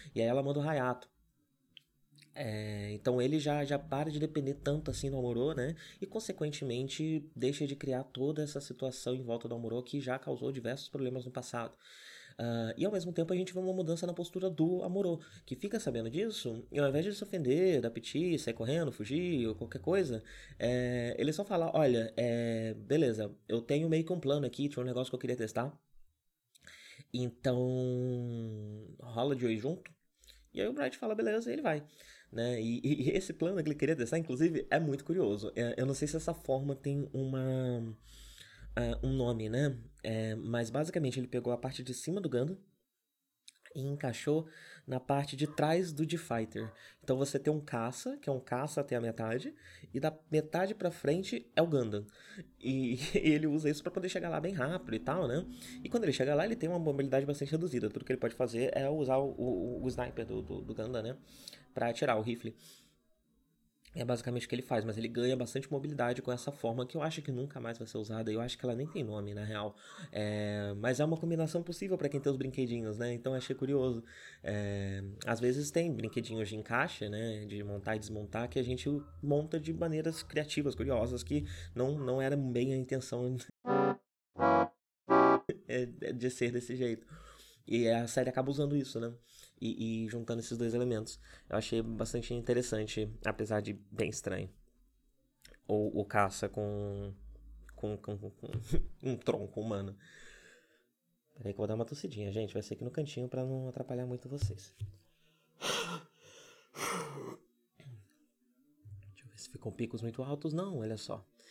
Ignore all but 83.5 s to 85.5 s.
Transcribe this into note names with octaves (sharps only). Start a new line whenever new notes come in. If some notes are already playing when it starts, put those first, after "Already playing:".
C#3 G3 B3
F#2 E3 A#3 C#4 E4
B2 F#3 C#4 E4 G4